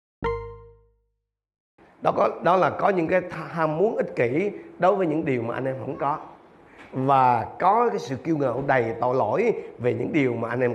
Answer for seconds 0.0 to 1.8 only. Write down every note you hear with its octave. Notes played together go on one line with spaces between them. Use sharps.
G#1 A#4 C6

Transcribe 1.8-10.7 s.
đó có, đó là có những cái ham muốn ích kỷ đối với những điều mà anh em không có. Và có cái sự kiêu ngạo đầy tội lỗi về những điều mà anh em